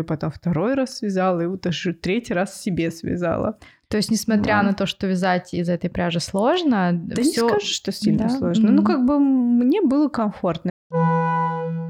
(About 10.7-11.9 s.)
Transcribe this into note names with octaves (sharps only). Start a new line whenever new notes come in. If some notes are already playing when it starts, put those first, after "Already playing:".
E3 B4